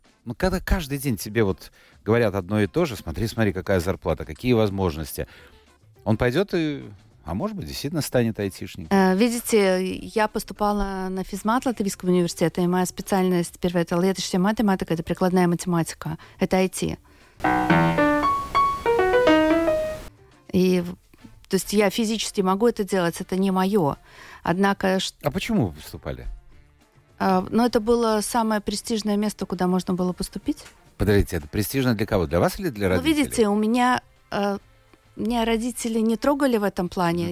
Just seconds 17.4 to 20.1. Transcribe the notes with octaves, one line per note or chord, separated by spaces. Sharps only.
B1
E2
D4
C#6
C#6
A#4
F#4
B4
D#4
E4
D#5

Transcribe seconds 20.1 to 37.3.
И то есть я физически могу это делать, это не мое. Однако... А почему вы поступали? Э, ну, это было самое престижное место, куда можно было поступить. Подождите, это престижно для кого? Для вас или для родителей? Ну, видите, у меня э, меня родители не трогали в этом плане.